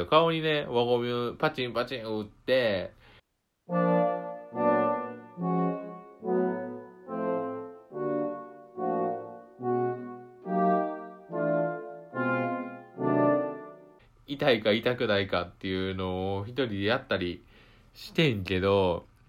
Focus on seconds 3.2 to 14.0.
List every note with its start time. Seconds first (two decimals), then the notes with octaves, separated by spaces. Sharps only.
3.68 F3 A#3 D4
4.53 A#2 F#3 B3 D4
5.37 F3 G#3 C#4 F#4
6.22 A2 F#3 B3
7.07 A2 F3 A3 C4
7.90 D3 G3 A#3 D4 F#4
8.75 A2 F3 A#3 D4 F#4
9.59 B2 G#3 C#4 F#4
10.44 F#3 A#3 D#4 G4
11.29 E3 A3 D4 F4
12.12 B2 G#3 C4 F4
12.97 C3 D#3 F#3 A3 D4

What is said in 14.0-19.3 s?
痛いか痛くないかっていうのを一人でやったりしてんけど、